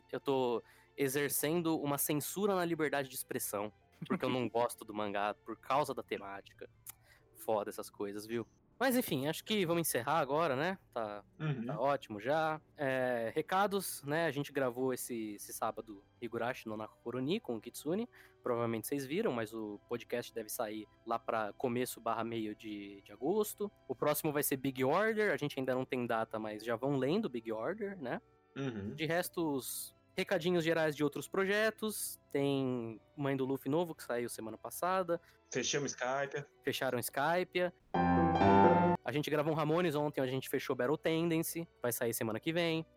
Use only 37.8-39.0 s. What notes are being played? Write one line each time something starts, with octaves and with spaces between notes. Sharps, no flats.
F2 G5
E3
G5
G2 A5
F3